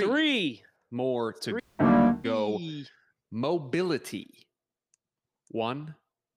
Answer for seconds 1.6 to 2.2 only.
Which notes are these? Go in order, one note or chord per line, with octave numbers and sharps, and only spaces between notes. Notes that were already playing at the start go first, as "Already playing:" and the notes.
D#2 D3 F#3 G3 A3 A#3 D#4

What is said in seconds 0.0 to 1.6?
Three more to Three.